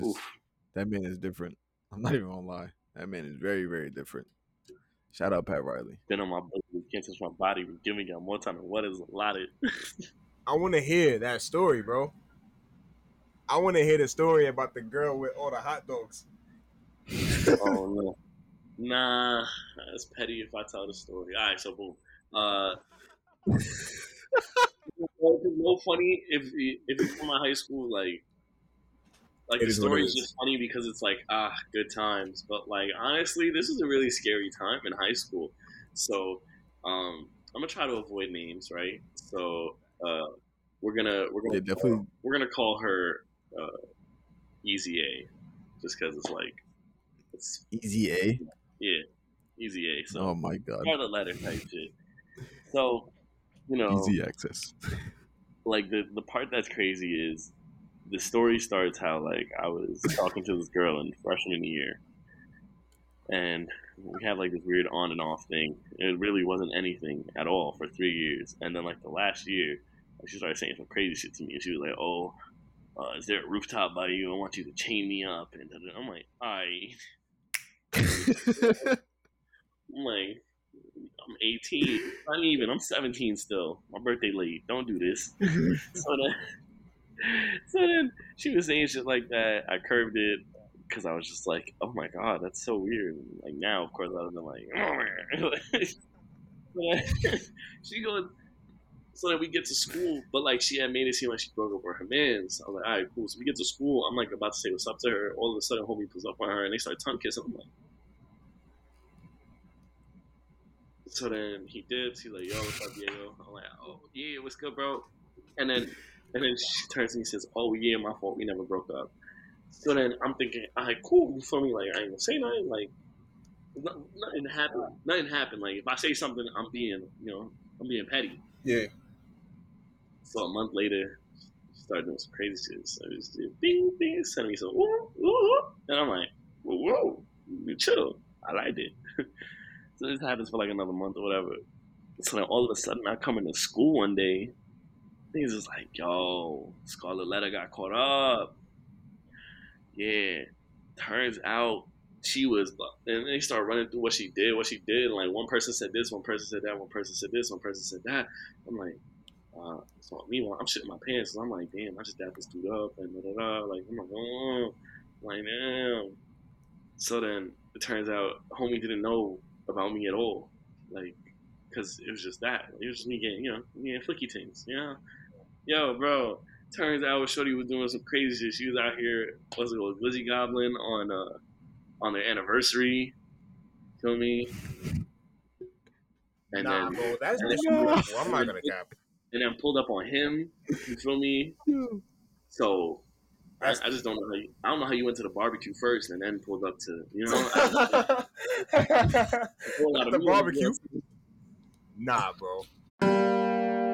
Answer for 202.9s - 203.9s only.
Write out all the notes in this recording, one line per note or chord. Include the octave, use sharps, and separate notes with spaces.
G3 A#3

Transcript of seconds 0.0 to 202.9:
'cause Oof. That man is different. I'm not even gonna lie. That man is very, very different. Shout out Pat Riley. Been on my body, can't touch my body. We're giving y'all more time than what is allotted. I want to hear that story, bro. I want to hear the story about the girl with all the hot dogs. Oh no, nah, that's petty if I tell the story. All right, so boom. Uh, no funny if if it's from my high school, like like It the is story is. just funny because it's like ah good times, but like honestly, this is a really scary time in high school. So um, I'm gonna try to avoid names, right? So uh, we're gonna we're gonna Yeah, definitely. we're gonna call her uh, Easy A, just because it's like it's Easy A. yeah, Easy A. So Oh my god. Scarlet letter type shit. So, you know, Easy access. like the the part that's crazy is the story starts how like I was talking to this girl in freshman year, and we had like this weird on and off thing. It really wasn't anything at all for three years, and then like the last year, like, she started saying some crazy shit to me. and She was like, "Oh." Uh, is there a rooftop by you? I want you to chain me up, and. I'm like, I, I'm like, I'm 18. Not even. I'm 17 still. My birthday late. Don't do this. so then, so then she was saying shit like that. I curved it because I was just like, oh my god, that's so weird. And, like now, of course, I was like, oh But uh, she goes. So then we get to school, but like she had made it seem like she broke up with her man. So I was like, all right, cool. So we get to school. I'm like about to say what's up to her. All of a sudden, homie pulls up on her and they start tongue kissing. I'm like, So then he dips. He's like, "Yo, what's up, Diego?" I'm like, "Oh yeah, what's good, bro?" And then and then she turns to me and says, "Oh yeah, my fault. We never broke up." So then I'm thinking, "All right, cool." You feel me? Like I ain't gonna say nothing. Like no- nothing happened. Nothing happened. Like if I say something, I'm being, you know, I'm being petty. Yeah. So a month later, she started doing some crazy shit. So it's just bing, bing, sending me some, woo, woo, woo. and I'm like, whoa, whoa, you chill. I liked it. so this happens for like another month or whatever. So then all of a sudden, I come into school one day. Things is like, yo, Scarlet Letter got caught up. Yeah, turns out she was, and they start running through what she did, what she did. And like one person said this, one person said that, one person said this, one person said that. I'm like, uh, so meanwhile, I'm shitting my pants. So I'm like, damn, I just dapped this dude up and da da da. Like, I'm like, oh, like, damn. So then it turns out, homie didn't know about me at all, like because it was just that. It was just me getting you know me getting flicky things. You know, yo, bro. Turns out Shorty was doing some crazy shit. She was out here, what's it called, Lizzie Goblin on uh on their anniversary. Feel me? And nah, then bro, that's and disrespectful. I'm not gonna cap. and then pulled up on him. You feel me? So I, I just don't know how you, I don't know how you went to the barbecue first and then pulled up to you know I- a whole lot of The barbecue? nah, bro.